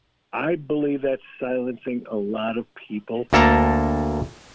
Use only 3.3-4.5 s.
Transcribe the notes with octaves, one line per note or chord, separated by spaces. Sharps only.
D2 A#3 A4 A5 A#5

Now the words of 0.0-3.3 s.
I believe that's silencing a lot of people.